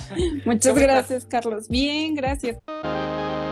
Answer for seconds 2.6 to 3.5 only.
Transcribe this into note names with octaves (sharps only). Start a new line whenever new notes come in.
D#4
D#2 D#3 G#3 C4 F4
G4
G#4
G4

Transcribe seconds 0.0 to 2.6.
Muchas gracias, Carlos. Bien, gracias.